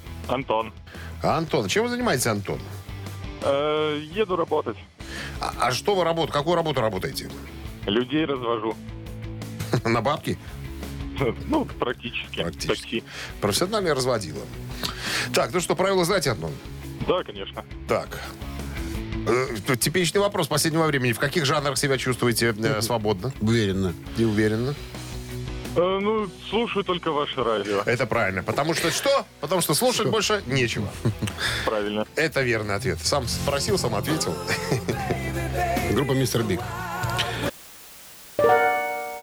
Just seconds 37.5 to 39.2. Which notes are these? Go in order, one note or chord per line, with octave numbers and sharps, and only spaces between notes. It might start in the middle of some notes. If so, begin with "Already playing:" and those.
D5
A#4
F#5